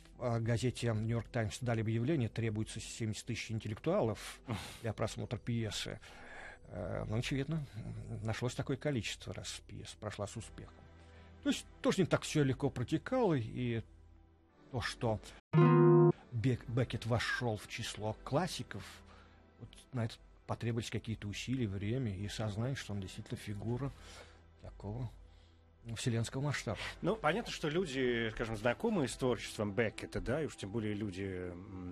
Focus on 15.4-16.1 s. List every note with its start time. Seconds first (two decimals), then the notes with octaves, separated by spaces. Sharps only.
15.53 D#3
15.57 F4
15.61 B3
15.65 A#3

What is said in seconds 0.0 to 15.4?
в а, газете «Нью-Йорк Таймс» дали объявление, требуется 70 тысяч интеллектуалов для просмотра пьесы. Но, очевидно, нашлось такое количество, раз пьеса прошла с успехом. То есть тоже не так все легко протекало, и то, что